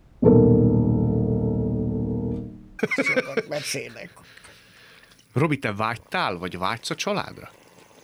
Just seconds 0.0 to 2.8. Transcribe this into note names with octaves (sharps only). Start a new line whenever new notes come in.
D#1 B1 A4 A#4